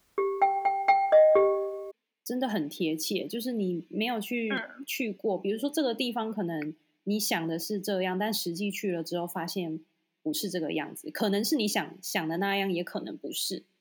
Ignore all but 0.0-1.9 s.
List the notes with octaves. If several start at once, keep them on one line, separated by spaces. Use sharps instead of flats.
G4
G5
G5
G5
D#5
G4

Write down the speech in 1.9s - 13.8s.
真的很贴切，就是你没有去、嗯、去过，比如说这个地方，可能你想的是这样，但实际去了之后发现不是这个样子，可能是你想想的那样，也可能不是。